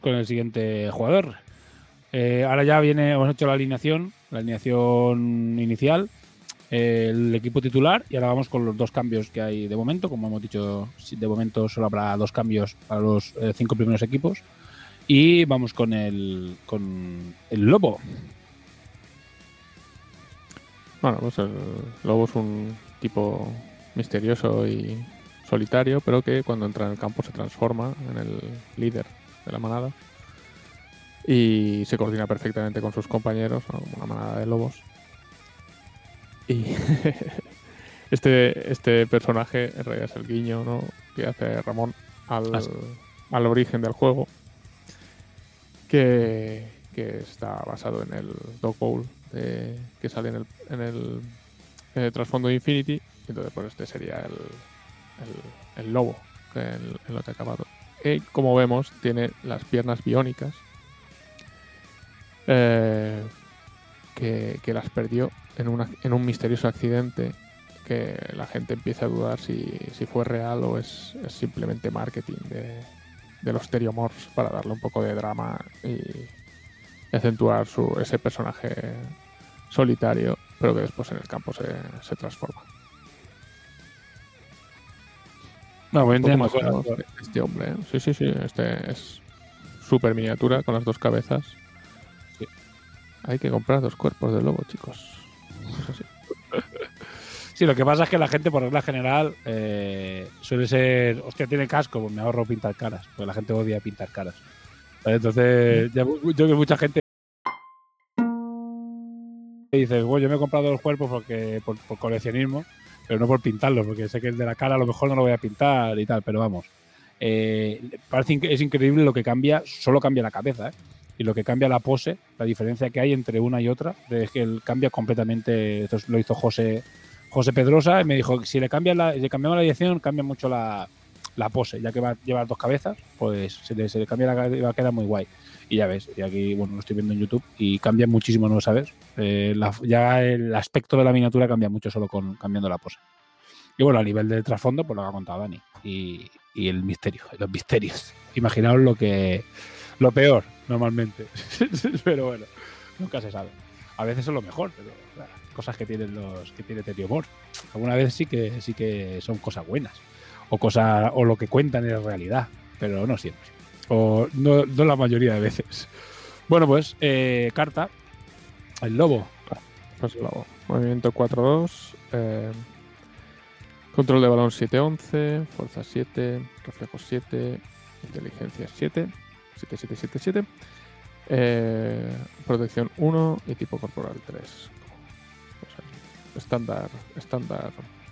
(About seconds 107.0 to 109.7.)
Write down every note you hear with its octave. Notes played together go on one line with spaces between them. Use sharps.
C6
A#3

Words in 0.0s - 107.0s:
con el siguiente jugador. Eh, ahora ya viene, hemos hecho la alineación, la alineación inicial, eh, el equipo titular y ahora vamos con los dos cambios que hay de momento. Como hemos dicho, de momento solo habrá dos cambios para los cinco primeros equipos. Y vamos con el, con el Lobo. Bueno, pues el Lobo es un tipo misterioso y solitario, pero que cuando entra en el campo se transforma en el líder de la manada y se coordina perfectamente con sus compañeros, ¿no? como una manada de lobos. Y este, este personaje en realidad es el guiño ¿no? que hace Ramón al, al origen del juego, que, está basado en el Dog Bowl de- que sale en el, en el, en el trasfondo de Infinity. Entonces, pues este sería el, el, lobo en lo que ha acabado. Y como vemos, tiene las piernas biónicas. eh, que, que las perdió en, una- en un misterioso accidente que la gente empieza a dudar si, si fue real o es, es simplemente marketing de, de los Teriomorphs para darle un poco de drama y, acentuar su, ese personaje solitario, pero que después en el campo se, se transforma. No, voy más menos este hombre. ¿eh? Sí, sí, sí. Este es súper miniatura con las dos cabezas. Sí. Hay que comprar dos cuerpos de lobo, chicos. Eso sí. Sí, lo que pasa es que la gente, por regla general, eh, suele ser, hostia, tiene casco, pues me ahorro pintar caras, porque la gente odia pintar caras. ¿Vale? Entonces, ya, yo que mucha gente